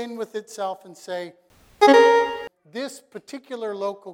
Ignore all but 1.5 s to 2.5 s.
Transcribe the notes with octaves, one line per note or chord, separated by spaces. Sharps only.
G#4
C#4
A#4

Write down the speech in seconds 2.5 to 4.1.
this particular local